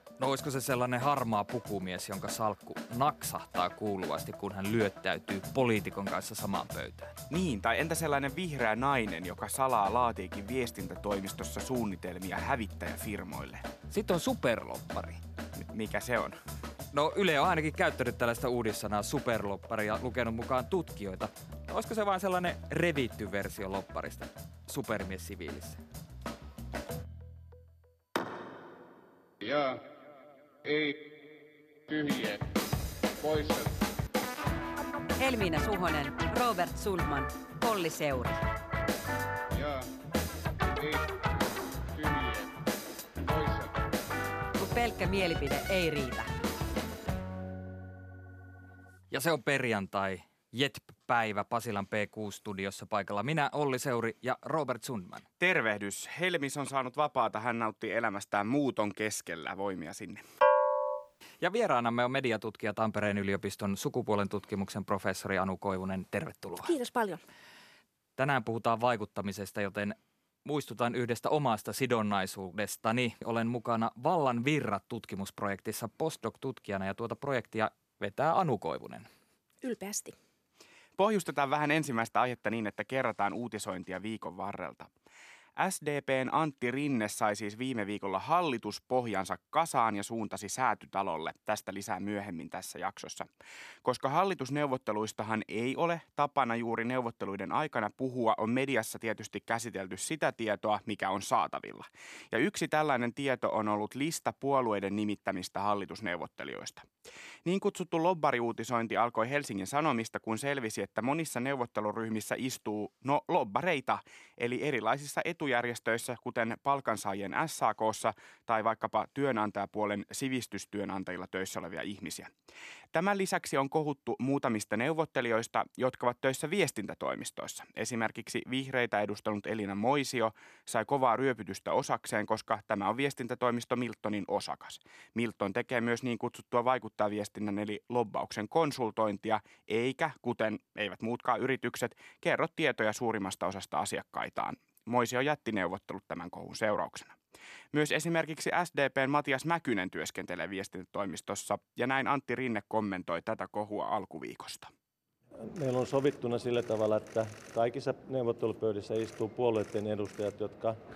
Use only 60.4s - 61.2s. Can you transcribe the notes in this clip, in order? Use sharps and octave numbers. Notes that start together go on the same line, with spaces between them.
C5 D5 A5 B5 C#6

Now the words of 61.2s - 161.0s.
Ja vieraanamme on mediatutkija Tampereen yliopiston sukupuolen tutkimuksen professori Anu Koivunen. Tervetuloa. Kiitos paljon. Tänään puhutaan vaikuttamisesta, joten muistutan yhdestä omasta sidonnaisuudestani. Olen mukana Vallan virrat tutkimusprojektissa postdoc-tutkijana ja tuota projektia vetää Anu Koivunen. Ylpeästi. Pohjustetaan vähän ensimmäistä aihetta niin, että kerrataan uutisointia viikon varrelta. SDPn Antti Rinne sai siis viime viikolla hallituspohjansa kasaan ja suuntasi säätytalolle. Tästä lisää myöhemmin tässä jaksossa. Koska hallitusneuvotteluistahan ei ole tapana juuri neuvotteluiden aikana puhua, on mediassa tietysti käsitelty sitä tietoa, mikä on saatavilla. Ja yksi tällainen tieto on ollut lista puolueiden nimittämistä hallitusneuvottelijoista. Niin kutsuttu lobbariuutisointi alkoi Helsingin Sanomista, kun selvisi, että monissa neuvotteluryhmissä istuu, no lobbareita, eli erilaisissa etujärjestöissä, kuten palkansaajien SAKssa tai vaikkapa työnantajapuolen sivistystyönantajilla töissä olevia ihmisiä. Tämän lisäksi on kohuttu muutamista neuvottelijoista, jotka ovat töissä viestintätoimistoissa. Esimerkiksi vihreitä edustanut Elina Moisio sai kovaa ryöpytystä osakseen, koska tämä on viestintätoimisto Miltonin osakas. Milton tekee myös niin kutsuttua vaikuttamista viestinnän eli lobbauksen konsultointia, eikä, kuten eivät muutkaan yritykset, kerro tietoja suurimmasta osasta asiakkaitaan. Moisio jätti neuvottelut tämän kohun seurauksena. Myös esimerkiksi SDPn Matias Mäkynen työskentelee viestintätoimistossa ja näin Antti Rinne kommentoi tätä kohua alkuviikosta. Meillä on sovittuna sillä tavalla, että kaikissa neuvottelupöydissä istuu puolueiden edustajat, jotka